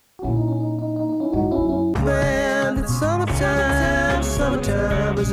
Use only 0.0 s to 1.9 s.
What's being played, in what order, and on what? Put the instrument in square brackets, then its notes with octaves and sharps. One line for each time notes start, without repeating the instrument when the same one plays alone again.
[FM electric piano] F#4
[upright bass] A#2 [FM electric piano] C#4 E4
[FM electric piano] D#4
C#4
D#4
D#4
D#4
D#4
C#4 E4
[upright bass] G#2 [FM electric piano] D#4 F#4
[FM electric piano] C#4 E4
[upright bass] F#2
[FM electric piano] C#4 E4